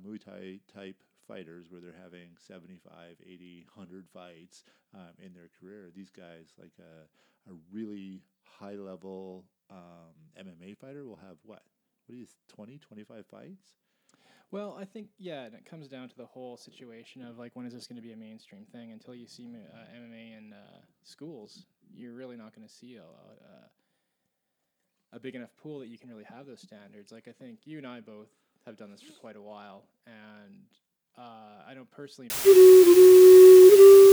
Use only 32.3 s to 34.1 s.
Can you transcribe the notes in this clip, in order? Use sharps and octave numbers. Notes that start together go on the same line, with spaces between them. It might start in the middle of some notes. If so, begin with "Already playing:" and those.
G4
F#4
F4
F#4
G#4
G4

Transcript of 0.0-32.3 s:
Muay Thai type fighters where they're having 75, 80, 100 fights um, in their career. These guys, like a, a really high level um, MMA fighter, will have what? What you, 20, 25 fights? Well, I think yeah, and it comes down to the whole situation of like when is this going to be a mainstream thing? Until you see uh, MMA in uh, schools, you're really not going to see a, a a big enough pool that you can really have those standards. Like I think you and I both have done this for quite a while, and uh, I know personally